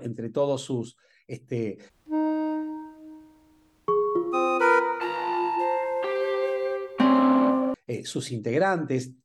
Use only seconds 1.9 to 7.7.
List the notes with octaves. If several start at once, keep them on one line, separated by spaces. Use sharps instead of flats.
D#4
G#4 C#6
F4
C4 D#6
A#4 B4 B5
F4 A5 A#5
C5
G4
D2 C4 C#4 D5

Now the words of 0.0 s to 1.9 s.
entre todos sus, este,